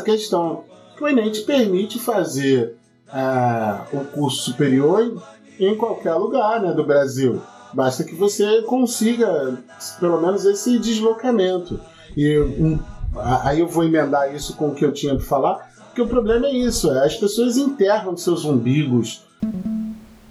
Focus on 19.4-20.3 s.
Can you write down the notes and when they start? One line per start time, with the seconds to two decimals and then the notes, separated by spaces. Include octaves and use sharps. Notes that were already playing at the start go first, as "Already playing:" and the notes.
19.42 A3
19.54 F#3
19.65 A3